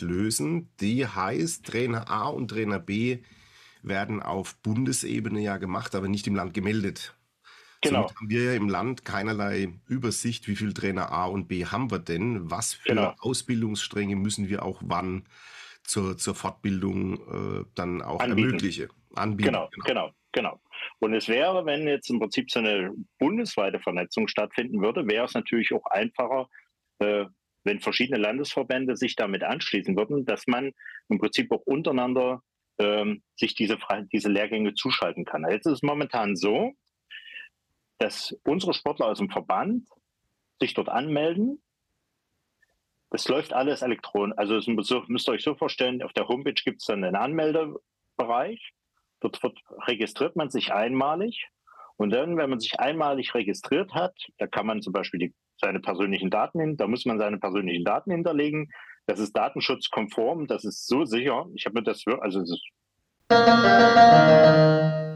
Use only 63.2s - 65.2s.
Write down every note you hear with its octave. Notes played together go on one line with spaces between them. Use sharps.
A#3
A#3
G3
A#3
A#3
D#3
D#3
D#3